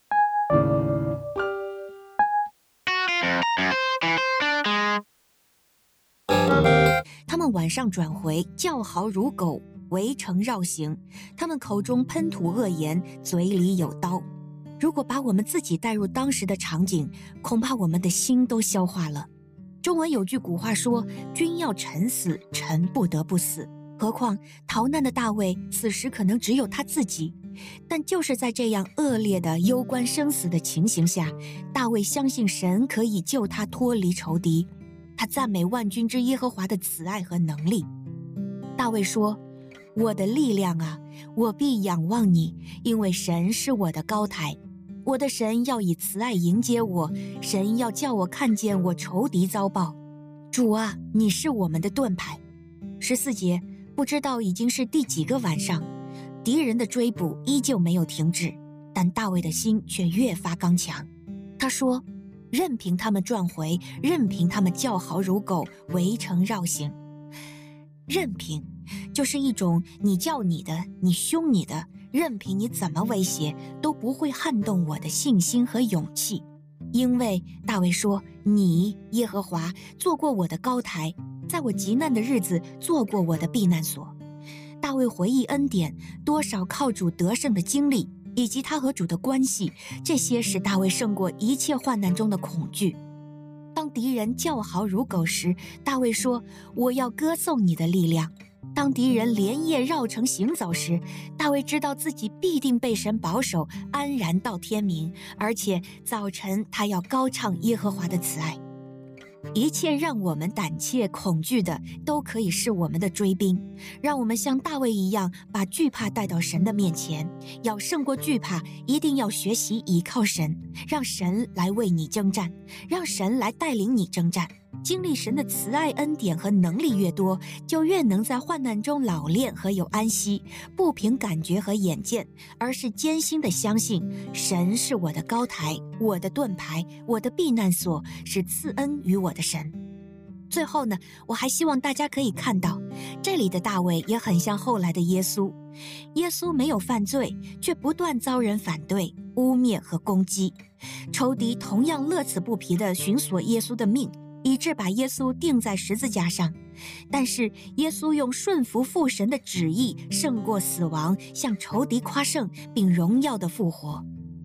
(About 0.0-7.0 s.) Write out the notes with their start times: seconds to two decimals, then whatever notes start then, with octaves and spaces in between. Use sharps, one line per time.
0.11 G#5
0.50 D#2 A2 C#3 D5
1.36 G4 D6 F6
2.19 G#5
2.88 F#4
3.08 F4
3.23 F2
3.43 A#5
3.58 F#2
3.71 C5
4.03 E3
4.18 C5
4.42 D4
4.66 G#3
6.29 G2 F3 G3 G#5
6.48 A#1 D#2 C#4
6.64 D#2 C3 F5 G5
6.86 C5